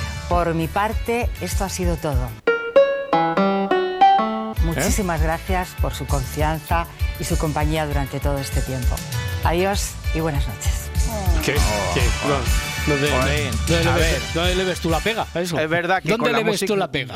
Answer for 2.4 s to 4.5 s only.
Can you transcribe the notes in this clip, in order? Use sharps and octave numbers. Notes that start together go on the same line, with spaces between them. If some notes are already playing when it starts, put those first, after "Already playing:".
A#4
C#5
E3
G3
F#4
G4
A3